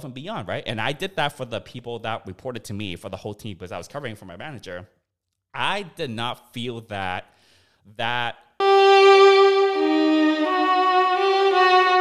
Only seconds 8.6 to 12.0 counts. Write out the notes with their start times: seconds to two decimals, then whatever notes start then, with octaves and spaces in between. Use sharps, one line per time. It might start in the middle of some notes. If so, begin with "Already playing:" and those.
Already playing: G4
9.78 D#4
10.48 F#4
11.18 G4
11.53 F#4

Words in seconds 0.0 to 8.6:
and beyond, right? And I did that for the people that reported to me for the whole team because I was covering for my manager. I did not feel that that